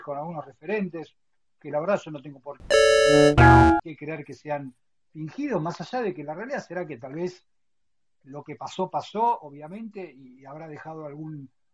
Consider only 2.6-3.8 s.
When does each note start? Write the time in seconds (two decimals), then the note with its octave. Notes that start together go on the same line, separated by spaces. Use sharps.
2.71 A4 C#5 D5
3.08 D3
3.38 D#2 B2 E4 F5 G5 G#5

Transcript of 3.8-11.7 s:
qué creer que sean fingidos, más allá de que la realidad será que tal vez lo que pasó, pasó, obviamente, y habrá dejado algún,